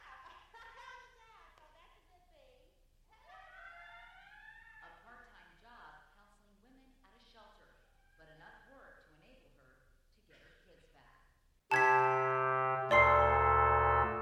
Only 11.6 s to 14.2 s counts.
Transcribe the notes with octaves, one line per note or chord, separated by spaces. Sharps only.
C3 G4 A5 G#6 B6
D2 A#2 A4 D5 C6 C7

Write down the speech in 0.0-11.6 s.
I got the job, so that's a good thing. A part-time job counseling women at a shelter, but enough work to enable her to get her kids back.